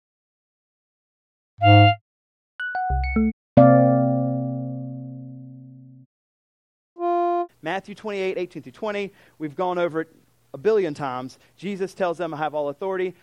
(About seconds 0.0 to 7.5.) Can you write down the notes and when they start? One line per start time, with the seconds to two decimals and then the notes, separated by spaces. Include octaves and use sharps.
1.61 G#2 F5
2.60 F#6
2.75 F#5
2.90 C2
3.04 C#7
3.16 A3
3.57 C3 A#3 C4 D5 F5
6.99 F4